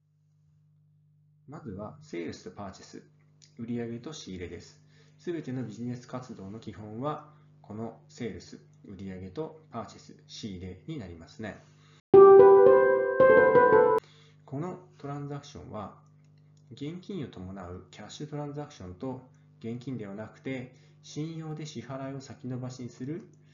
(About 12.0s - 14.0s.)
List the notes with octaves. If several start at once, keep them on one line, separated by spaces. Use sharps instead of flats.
G4
B4
C5
C5
A4
B4
B4
A4